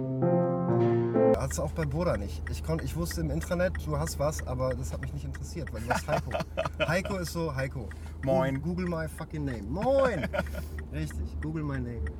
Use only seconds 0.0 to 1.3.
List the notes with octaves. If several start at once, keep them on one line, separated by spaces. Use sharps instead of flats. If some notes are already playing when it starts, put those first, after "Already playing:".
Already playing: C3
F3 C4
A#2
A3 C4